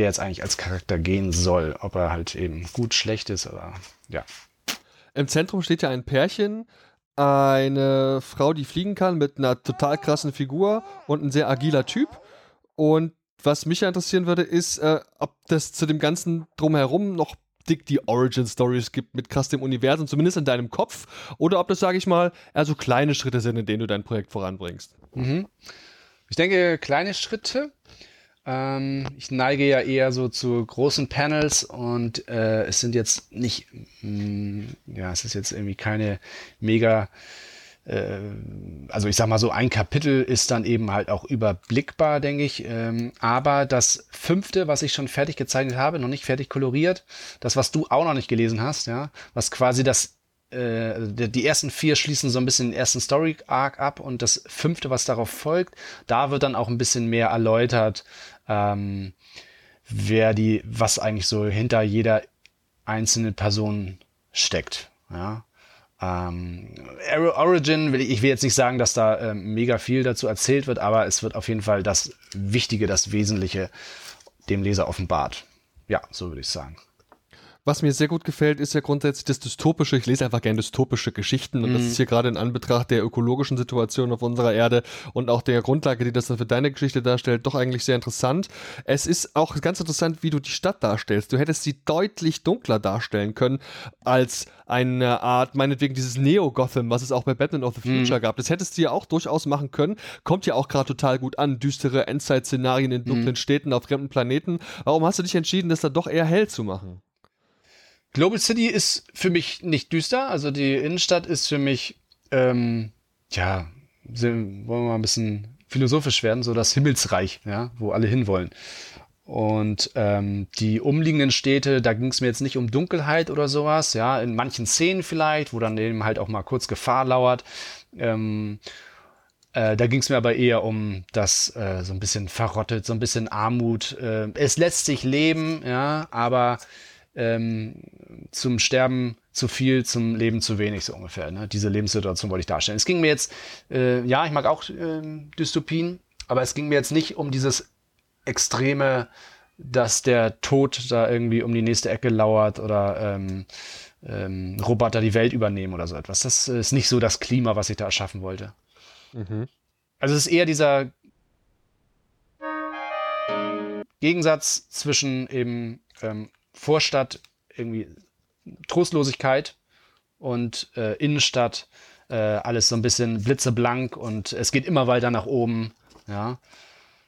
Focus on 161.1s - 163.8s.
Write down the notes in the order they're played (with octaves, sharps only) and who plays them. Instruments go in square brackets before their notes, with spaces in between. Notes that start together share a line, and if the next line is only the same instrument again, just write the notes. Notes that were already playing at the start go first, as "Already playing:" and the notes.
[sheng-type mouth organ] D#4 C#5
F5 G5 G#5
D5 D#5
[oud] G#3 C#4 D#4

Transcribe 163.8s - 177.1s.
Gegensatz zwischen eben ähm, Vorstadt, irgendwie Trostlosigkeit und äh, Innenstadt äh, alles so ein bisschen blitzeblank und es geht immer weiter nach oben. Ja.